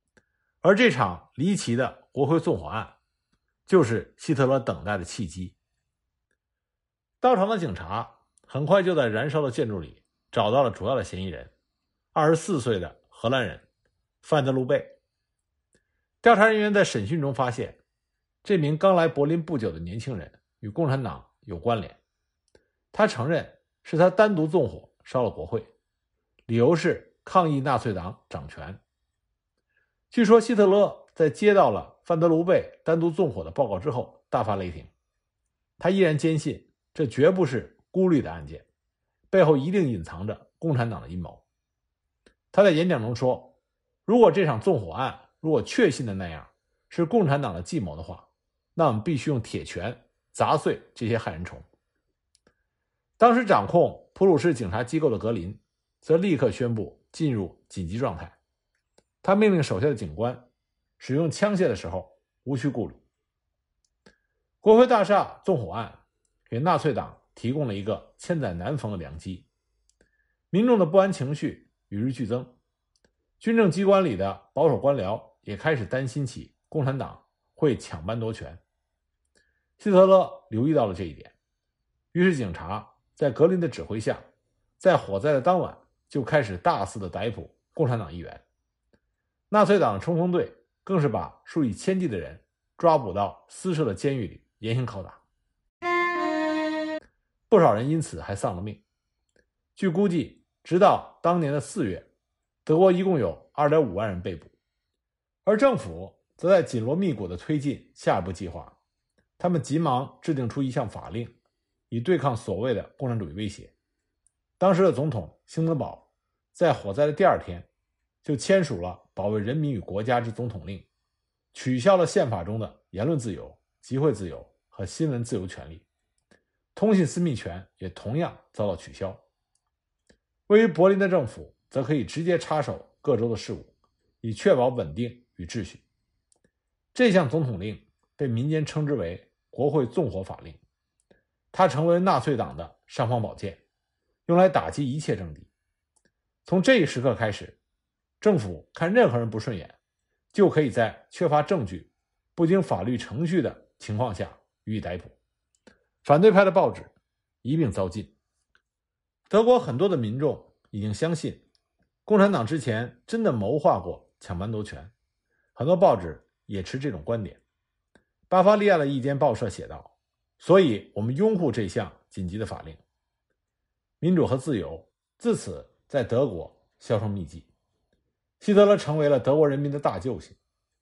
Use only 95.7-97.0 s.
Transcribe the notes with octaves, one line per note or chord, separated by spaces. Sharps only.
F4
D#4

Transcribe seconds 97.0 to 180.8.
不少人因此还丧了命。据估计，直到当年的四月，德国一共有二点五万人被捕，而政府则在紧锣密鼓地推进下一步计划。他们急忙制定出一项法令，以对抗所谓的共产主义威胁。当时的总统兴登堡在火灾的第二天，就签署了保卫人民与国家之总统令，取消了宪法中的言论自由、集会自由和新闻自由权利。通信私密权也同样遭到取消。位于柏林的政府则可以直接插手各州的事务，以确保稳定与秩序。这项总统令被民间称之为“国会纵火法令”，它成为纳粹党的尚方宝剑，用来打击一切政敌。从这一时刻开始，政府看任何人不顺眼，就可以在缺乏证据、不经法律程序的情况下予以逮捕。反对派的报纸一并遭禁。德国很多的民众已经相信，共产党之前真的谋划过抢班夺权，很多报纸也持这种观点。巴伐利亚的一间报社写道：“所以我们拥护这项紧急的法令，民主和自由自此在德国销声匿迹。希特勒成为了德国人民的大救星，